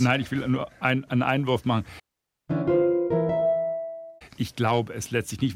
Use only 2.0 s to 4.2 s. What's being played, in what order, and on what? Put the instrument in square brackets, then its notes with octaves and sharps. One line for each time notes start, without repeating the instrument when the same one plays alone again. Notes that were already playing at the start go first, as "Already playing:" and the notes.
[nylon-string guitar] D3 E3 C#4 D4
F4 B4 C5
E3 E4 A#4
E5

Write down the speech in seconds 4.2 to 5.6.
Ich glaube es letztlich nicht.